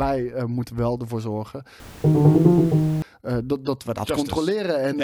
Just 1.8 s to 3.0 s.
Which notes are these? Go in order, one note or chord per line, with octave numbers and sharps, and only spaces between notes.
D#3
D3
D#3
E3
F3
E3
D#3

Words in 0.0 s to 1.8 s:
wij eh, moeten wel ervoor zorgen